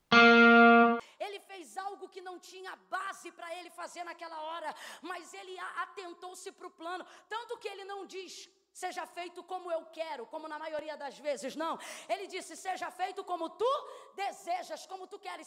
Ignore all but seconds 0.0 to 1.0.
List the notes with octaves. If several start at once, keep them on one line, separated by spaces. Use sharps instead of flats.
A#3